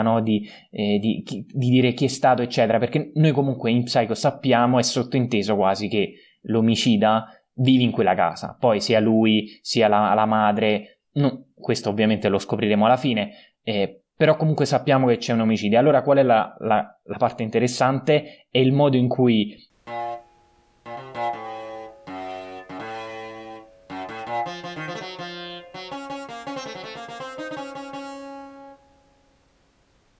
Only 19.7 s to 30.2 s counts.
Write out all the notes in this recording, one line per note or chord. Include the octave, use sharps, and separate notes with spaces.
A#2
A#2
C3
A#2
A2
F#2
F#2
A2
F#2
A2
A#2
F3
F3
D#3
F3
A3
F#3
F3
F#3
C#4
C#4
A#3
C#4
C4
A3
F#3
A3
A#3
A#3
C4
D#4
D#4
C#4
C#4
C#4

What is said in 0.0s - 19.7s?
no? di, eh, di, di, dire chi è stato, eccetera, perché noi comunque in Psycho sappiamo, è sottointeso quasi che l'omicida vivi in quella casa, poi sia lui sia la, la madre, no, questo ovviamente lo scopriremo alla fine, eh, però comunque sappiamo che c'è un omicidio. Allora qual è la, la, la parte interessante? È il modo in cui